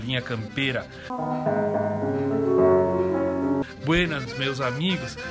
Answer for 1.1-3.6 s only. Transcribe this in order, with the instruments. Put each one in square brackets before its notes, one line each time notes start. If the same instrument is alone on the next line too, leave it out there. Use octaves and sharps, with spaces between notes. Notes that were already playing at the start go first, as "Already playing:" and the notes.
Already playing: [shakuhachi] B3
[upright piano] D#3
G#2
G#2
[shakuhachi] B3
[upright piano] C#3 [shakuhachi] C4
[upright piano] A3
[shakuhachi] F#4
[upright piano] F#2
[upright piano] F#3 [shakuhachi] F4
[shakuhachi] E4
[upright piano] C#4
[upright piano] C#3 [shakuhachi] D4